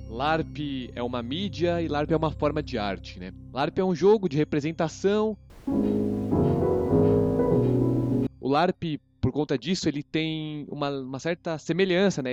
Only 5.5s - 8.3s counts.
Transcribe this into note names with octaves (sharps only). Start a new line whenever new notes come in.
C#4
G#1 G#2 G#3 E4
F#1 E2 C#3 F#3 E4 G#4
F#4 B4
G#1 G#2 E3 G#3
B4
B1 B2 F#3 E4 G#4
C#4 F#4
E4
E4
B2 G#3 C#4